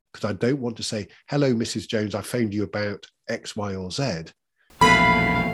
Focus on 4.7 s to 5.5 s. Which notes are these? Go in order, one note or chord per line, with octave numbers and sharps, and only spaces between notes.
A#1 E2 B2 A3 B4 F5 B5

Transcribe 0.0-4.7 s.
Because I don't want to say, hello, Mrs. Jones, I phoned you about X, Y, or Z,